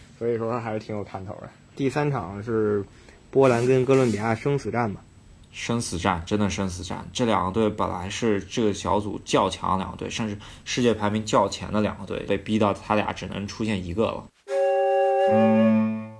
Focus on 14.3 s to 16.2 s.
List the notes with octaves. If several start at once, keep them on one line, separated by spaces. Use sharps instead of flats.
G4 C#5
A2 A3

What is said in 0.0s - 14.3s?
所以说还是挺有看头的。第三场是波兰跟哥伦比亚生死战嘛？生死战，真的生死战。这两个队本来是这个小组较强两个队，甚至世界排名较前的两个队，被逼到他俩只能出现一个了。